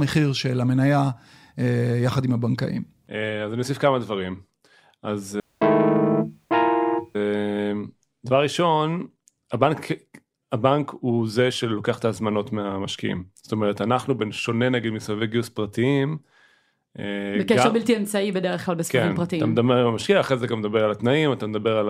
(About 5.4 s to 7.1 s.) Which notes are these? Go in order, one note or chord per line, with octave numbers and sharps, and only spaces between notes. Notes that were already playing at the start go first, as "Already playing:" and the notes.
D#3 G#3 A3 E4
E4 F4 A#4 G#5 A#5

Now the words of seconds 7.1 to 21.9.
אה, דבר ראשון, הבנק, הבנק הוא זה שלוקח את ההזמנות מהמשקיעים. זאת אומרת, אנחנו, בשונה נגיד מסבבי גיוס פרטיים, אה, בקשר גם- בלתי אמצעי בדרך כלל בסבבים כן, פרטיים. אתה מדבר עם המשקיע, אחרי זה גם מדבר על התנאים, אתה מדבר על,